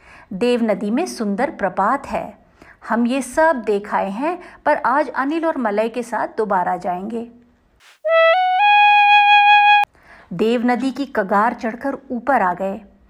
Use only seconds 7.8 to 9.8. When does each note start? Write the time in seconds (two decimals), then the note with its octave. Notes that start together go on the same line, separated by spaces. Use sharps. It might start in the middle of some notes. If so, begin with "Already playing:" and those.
8.05 D#5
8.09 E5
8.34 F#5
8.59 G#5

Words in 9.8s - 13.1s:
देव नदी की कगार चढ़कर ऊपर आ गए।